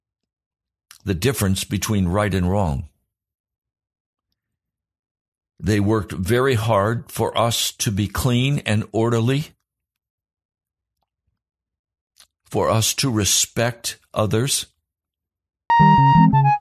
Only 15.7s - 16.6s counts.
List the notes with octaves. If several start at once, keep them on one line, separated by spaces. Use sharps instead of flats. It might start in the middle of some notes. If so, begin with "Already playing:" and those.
Already playing: A#5
D#3 G3
C#3
E3 G#3 C4
C#3 A5
G#5